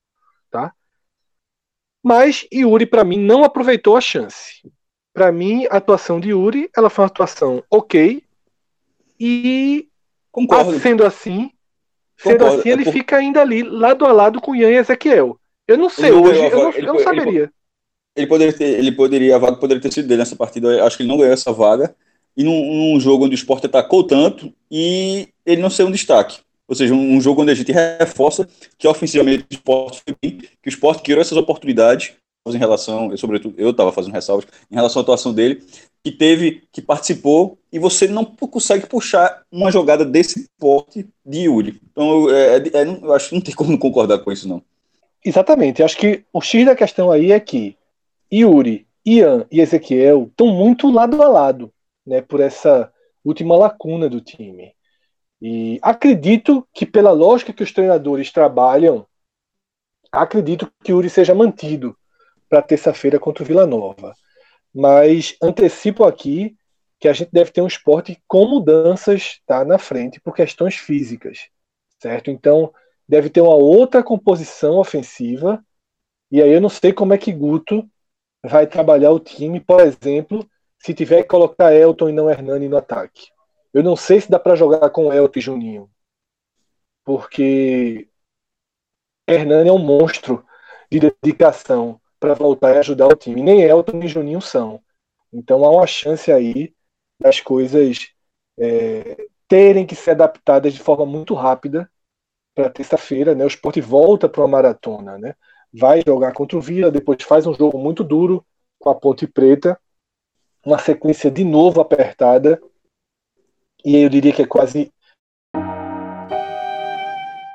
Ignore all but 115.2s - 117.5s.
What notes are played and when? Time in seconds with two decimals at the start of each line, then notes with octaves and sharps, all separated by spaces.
115.54 F#2 D#4 G5
116.30 G4 D#5 F#5 G5